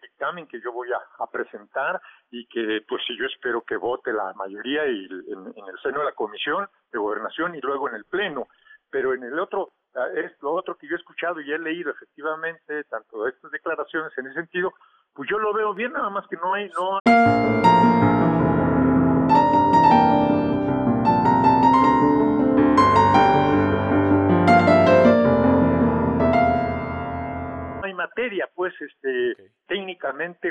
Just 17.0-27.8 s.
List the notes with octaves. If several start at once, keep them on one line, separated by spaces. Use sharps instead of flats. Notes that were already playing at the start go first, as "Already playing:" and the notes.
A#3 F5
A#1
A2
F3 A#5
A#3
A#1
E3
F1
F2
C3
E3
F1
A5
D4 A#5
G2 A#5
E3 A#5
A5
A#3 G5
D4
G2
C2
C2
A#2
F3 A5
C2 A#5
C2 A5
C4 A#5
C6
D2 A#5
D3
A3
C4
D2
G1 C6
G1 A#5
G2 G5
D3
G1
G1
G2
G2
F3
A#3 F5
F5
G2 E5
G2 C5
A#3 D5
F1
F2
E3
A#3
F1
E2 E5
F5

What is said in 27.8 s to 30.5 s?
hay materia, pues este técnicamente,